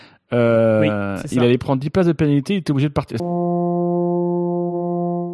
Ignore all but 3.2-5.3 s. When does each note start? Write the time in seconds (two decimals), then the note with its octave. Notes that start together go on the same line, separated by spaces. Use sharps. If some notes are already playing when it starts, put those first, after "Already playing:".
Already playing: F3
4.72 F3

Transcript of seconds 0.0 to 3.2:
euh, Oui, il allait prendre 10 places de pénalité, il était obligé de partir.